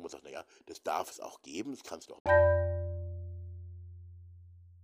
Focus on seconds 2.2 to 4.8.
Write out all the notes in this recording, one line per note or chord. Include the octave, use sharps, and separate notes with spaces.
F2 D5 G5 B5 G6 A#6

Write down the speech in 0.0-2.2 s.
man sagt, naja, das darf es auch geben, das kannst du auch